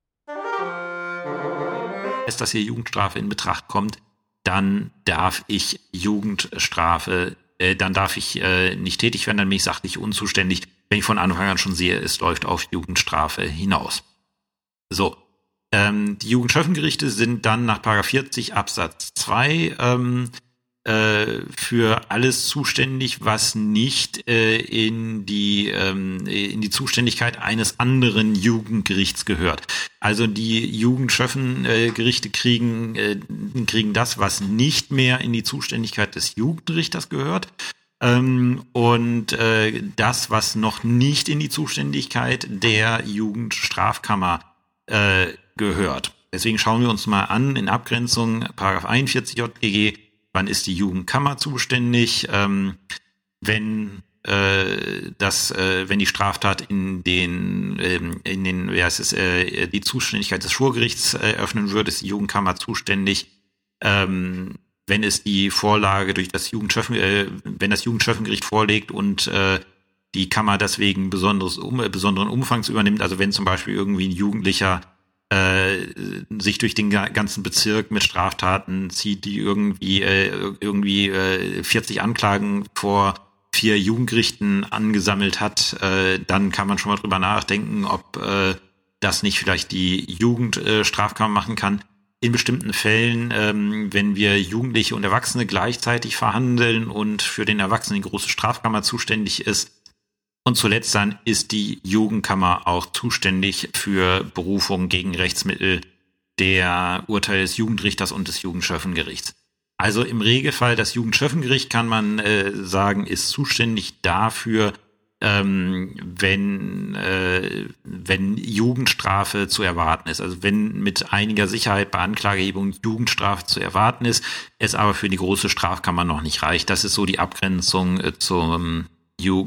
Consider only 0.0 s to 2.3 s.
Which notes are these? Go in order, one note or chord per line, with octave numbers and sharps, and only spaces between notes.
D4
G4
A#4
G4
F3
D3
F3
D3
F3
D3
F3
A#3
F3
G3
C4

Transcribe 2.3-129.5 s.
ist, dass hier Jugendstrafe in Betracht kommt, dann darf ich Jugendstrafe, äh, dann darf ich äh, nicht tätig werden, dann bin ich sachlich unzuständig, wenn ich von Anfang an schon sehe, es läuft auf Jugendstrafe hinaus. So, ähm, die Jugendschöffengerichte sind dann nach 40 Absatz 2 ähm, äh, für alles zuständig, was nicht äh, in die ähm, in die Zuständigkeit eines anderen Jugendgerichts gehört. Also die Jugendschöffengerichte kriegen äh, kriegen das, was nicht mehr in die Zuständigkeit des Jugendrichters gehört. Ähm, und äh, das, was noch nicht in die Zuständigkeit der Jugendstrafkammer äh, gehört. Deswegen schauen wir uns mal an in Abgrenzung Paragraph 41 JGG, wann ist die Jugendkammer zuständig, ähm, wenn äh, das, äh, wenn die Straftat in den, ähm, in den, wie heißt es, äh, die Zuständigkeit des Schwurgerichts äh, öffnen würde, ist die Jugendkammer zuständig. Ähm, wenn es die Vorlage durch das Jugendschöffen, wenn das Jugendschöffengericht vorlegt und die Kammer deswegen besonderes, besonderen Umfangs übernimmt, also wenn zum Beispiel irgendwie ein Jugendlicher sich durch den ganzen Bezirk mit Straftaten zieht, die irgendwie äh, irgendwie äh, 40 Anklagen vor vier Jugendgerichten angesammelt hat, äh, dann kann man schon mal drüber nachdenken, ob äh, das nicht vielleicht die Jugend äh, strafkammer machen kann. In bestimmten Fällen, ähm, wenn wir Jugendliche und Erwachsene gleichzeitig verhandeln und für den Erwachsenen die große Strafkammer zuständig ist, und zuletzt dann ist die Jugendkammer auch zuständig für Berufung gegen Rechtsmittel der Urteile des Jugendrichters und des Jugendschöffengerichts. Also im Regelfall das Jugendschöffengericht kann man äh, sagen, ist zuständig dafür, ähm, wenn, äh, wenn Jugendstrafe zu erwarten ist. Also wenn mit einiger Sicherheit bei Anklagehebung Jugendstrafe zu erwarten ist, es aber für die große Strafkammer noch nicht reicht. Das ist so die Abgrenzung äh, zum